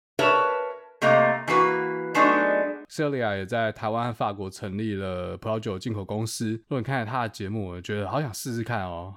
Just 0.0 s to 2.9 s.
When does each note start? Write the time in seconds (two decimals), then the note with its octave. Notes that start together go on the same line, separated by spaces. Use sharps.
0.19 A#4 B4 C#5 E5 A5
1.02 C3 A3 A#3 D#5 A#5
1.48 E3 A#3 F#4 B4
2.14 F#3 G#3 A3 B3 D4 D#4